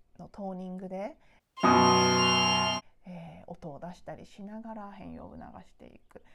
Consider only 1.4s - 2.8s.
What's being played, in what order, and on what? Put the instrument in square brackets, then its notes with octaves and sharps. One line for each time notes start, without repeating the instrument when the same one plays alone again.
[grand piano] F#2 B2 D#6 [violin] C6 F7